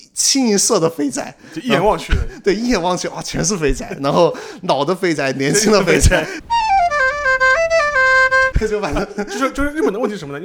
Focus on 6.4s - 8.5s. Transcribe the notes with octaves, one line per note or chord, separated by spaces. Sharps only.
A#5
A5
G5
F5
D5
C5
D5
C5
C5
E5
E5
D5
D5
C5
C5